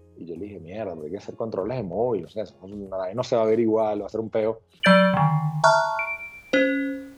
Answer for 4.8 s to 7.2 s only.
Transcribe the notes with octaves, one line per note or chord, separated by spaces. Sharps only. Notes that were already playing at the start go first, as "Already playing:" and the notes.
F#3 D5 G6 A6 D7 F#7
D3 D#3
E5 A5 A#5 C#6 F6 F#6
D7
C#4 C5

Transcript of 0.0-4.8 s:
Y yo le dije, mierda, hay que hacer controles de móvil, o sea, no se va a ver igual, va a ser un peo.